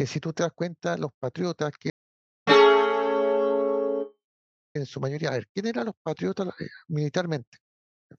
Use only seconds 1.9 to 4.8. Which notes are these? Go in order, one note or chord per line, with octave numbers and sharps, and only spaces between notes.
A3 C#4 G#4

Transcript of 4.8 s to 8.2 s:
en su mayoría, a ver, ¿quién eran los patriotas eh, militarmente? El